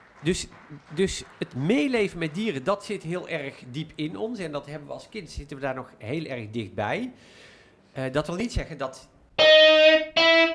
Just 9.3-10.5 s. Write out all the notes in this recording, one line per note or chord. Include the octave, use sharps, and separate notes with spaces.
D#4
E4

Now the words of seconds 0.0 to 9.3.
dus, dus het meeleven met dieren, dat zit heel erg diep in ons. En dat hebben we als kind, zitten we daar nog heel erg dichtbij. Uh, dat wil niet zeggen dat